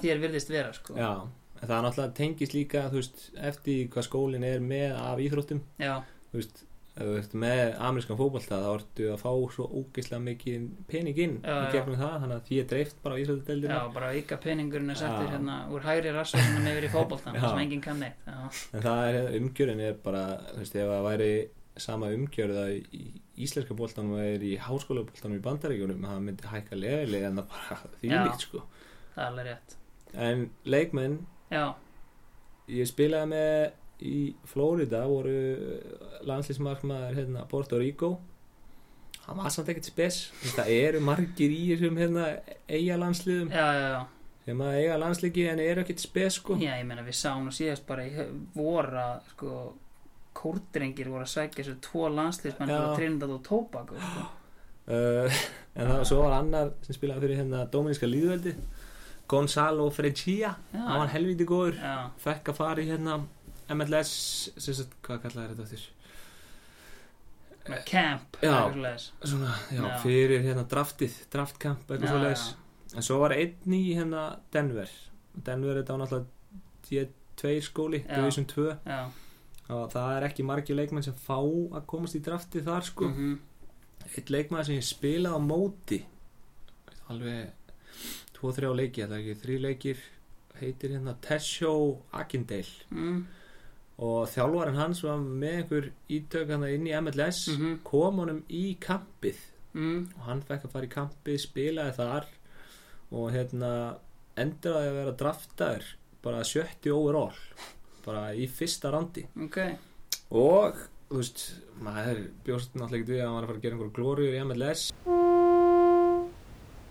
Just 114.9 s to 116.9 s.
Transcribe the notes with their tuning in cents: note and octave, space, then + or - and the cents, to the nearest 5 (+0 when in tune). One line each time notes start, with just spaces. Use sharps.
F4 +0